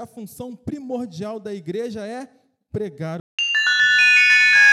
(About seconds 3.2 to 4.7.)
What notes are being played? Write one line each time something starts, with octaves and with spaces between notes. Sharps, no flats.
F7
A6
F#6
A6
D#7
C#7
A6
G#6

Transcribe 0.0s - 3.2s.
a função primordial da igreja é pregar